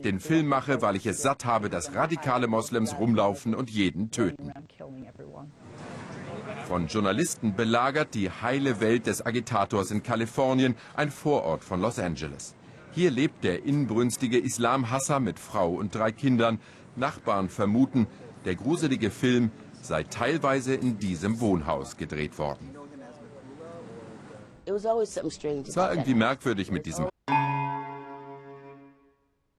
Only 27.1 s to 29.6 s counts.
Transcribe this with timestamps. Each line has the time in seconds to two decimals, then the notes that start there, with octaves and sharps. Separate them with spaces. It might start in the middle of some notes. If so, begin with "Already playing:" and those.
27.28 C#3 A5 B5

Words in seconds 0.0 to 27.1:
den Film mache, weil ich es satt habe, dass radikale Moslems rumlaufen und jeden töten. Von Journalisten belagert die heile Welt des Agitators in Kalifornien, ein Vorort von Los Angeles. Hier lebt der inbrünstige Islamhasser mit Frau und drei Kindern. Nachbarn vermuten, der gruselige Film sei teilweise in diesem Wohnhaus gedreht worden. Es war irgendwie merkwürdig mit diesem